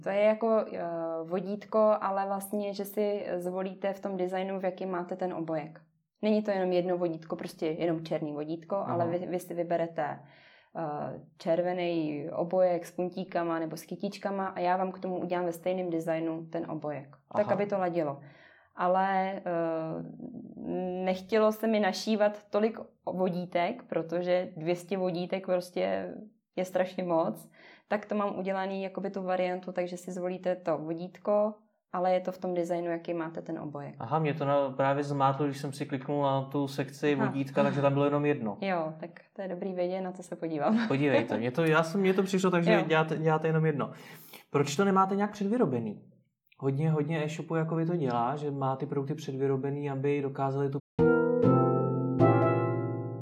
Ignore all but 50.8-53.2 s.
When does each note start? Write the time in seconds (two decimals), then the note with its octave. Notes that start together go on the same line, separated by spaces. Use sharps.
50.99 E3 B3 A#4
51.42 C3 F3 A3 C4 A4
52.19 A#2 E3 C#4 F4 G4 E5
52.42 E5